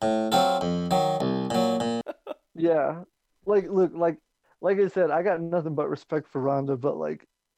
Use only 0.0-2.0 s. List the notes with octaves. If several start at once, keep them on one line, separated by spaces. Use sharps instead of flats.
A2
F#3 C4 F4 A4
F2
D#3 F#3
C2
A#2 F#3
A#2